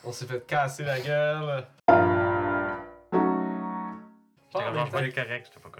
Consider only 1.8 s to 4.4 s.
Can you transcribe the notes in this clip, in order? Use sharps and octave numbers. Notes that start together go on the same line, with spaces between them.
A#1 G2 F4 D#5 F5 A#5
F#3 A3 C#4 D#4 F#4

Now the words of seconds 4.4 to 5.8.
Pas en même temps. vraiment correct, j'étais pas correct.